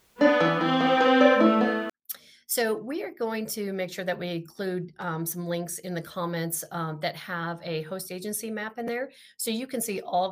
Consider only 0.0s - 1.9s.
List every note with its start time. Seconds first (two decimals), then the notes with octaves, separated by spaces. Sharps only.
0.21 B3 D4
0.40 E3
0.61 E3 C4
0.81 B3
1.01 B4
1.21 D5
1.40 A3 E4
1.61 B3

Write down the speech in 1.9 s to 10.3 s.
So we are going to make sure that we include um, some links in the comments um, that have a host agency map in there, so you can see all